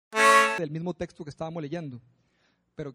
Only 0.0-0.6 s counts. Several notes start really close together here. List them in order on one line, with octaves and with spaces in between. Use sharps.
A3 C#4 C#5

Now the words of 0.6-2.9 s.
del mismo texto que estábamos leyendo, pero